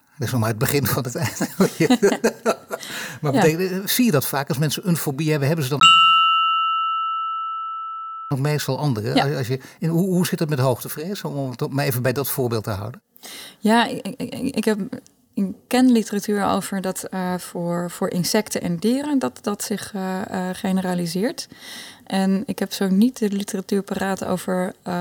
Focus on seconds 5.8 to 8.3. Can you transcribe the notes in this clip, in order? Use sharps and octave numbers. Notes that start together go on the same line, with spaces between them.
E6 F7 F#7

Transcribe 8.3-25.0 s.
ook meestal andere? Als, je, in, hoe, hoe zit het met hoogtevrees? Om het maar even bij dat voorbeeld te houden. Ja, ik, ik, ik heb ik ken literatuur over dat eh, voor, voor insecten en dieren dat dat zich eh, eh, generaliseert. En ik heb zo niet de literatuur paraat over